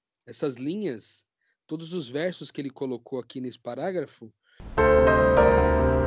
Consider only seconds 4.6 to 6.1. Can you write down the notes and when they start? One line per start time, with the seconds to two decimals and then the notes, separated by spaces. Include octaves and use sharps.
4.77 D2 A4 C5
4.97 C3
5.07 C5 D#5
5.17 G3
5.37 D2 A#4 D5
5.57 D2
5.78 C3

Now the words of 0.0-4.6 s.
essas linhas todos os versos que ele colocou aqui nesse parágrafo